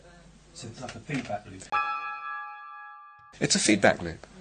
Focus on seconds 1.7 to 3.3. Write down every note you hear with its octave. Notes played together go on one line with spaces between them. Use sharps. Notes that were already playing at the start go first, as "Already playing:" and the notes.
G#5 D6 E6 G#6 D#7